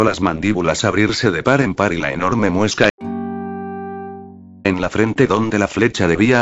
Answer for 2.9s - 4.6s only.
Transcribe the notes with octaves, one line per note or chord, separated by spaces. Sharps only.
F#2 F#3 A#3 G4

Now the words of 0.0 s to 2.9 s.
las mandíbulas abrirse de par en par y la enorme muesca